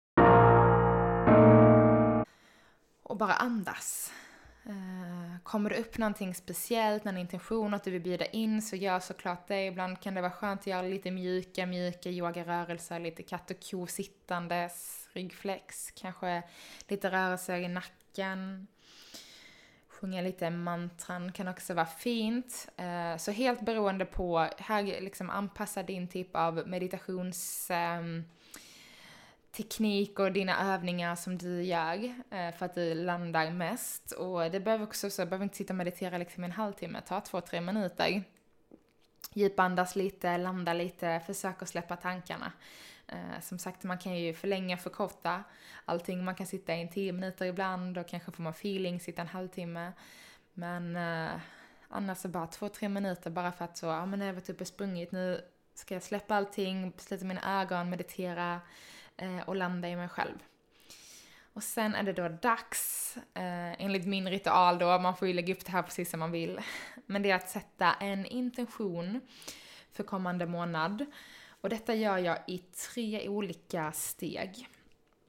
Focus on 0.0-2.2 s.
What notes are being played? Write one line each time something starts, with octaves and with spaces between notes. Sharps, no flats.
A#1 A#2 F3 A#3
A#2 A3 D#4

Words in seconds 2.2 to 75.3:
och bara andas. Eh, kommer det upp någonting speciellt, någon intention att du vill bjuda in så gör såklart det. Ibland kan det vara skönt att göra lite mjuka, mjuka yogarörelser, lite katt och ko sittandes, ryggflex, kanske lite rörelser i nacken. Sjunga lite mantran kan också vara fint. Eh, så helt beroende på, här liksom anpassa din typ av meditations ehm, teknik och dina övningar som du gör eh, för att du landar mest. Och det behöver också så, behöver inte sitta och meditera liksom en halvtimme, ta två, tre minuter. Djupandas lite, landa lite, försök att släppa tankarna. Eh, som sagt, man kan ju förlänga, förkorta allting. Man kan sitta i en tio minuter ibland och kanske får man feeling, sitta en halvtimme. Men eh, annars så bara två, tre minuter bara för att så, ja men jag har jag varit uppe och sprungit, nu ska jag släppa allting, sluta mina ögon, meditera, Eh, och landa i mig själv. Och sen är det då dags, eh, enligt min ritual då, man får ju lägga upp det här precis som man vill, men det är att sätta en intention för kommande månad. Och detta gör jag i tre olika steg.